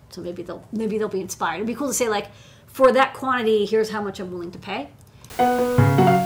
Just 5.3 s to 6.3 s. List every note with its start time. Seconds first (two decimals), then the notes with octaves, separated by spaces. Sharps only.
5.39 B3 F#5
5.58 B3
5.78 C#3
5.98 F#3 F#5
6.07 F5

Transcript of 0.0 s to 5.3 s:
So maybe they'll maybe they'll be inspired. It'd be cool to say like, for that quantity, here's how much I'm willing to pay.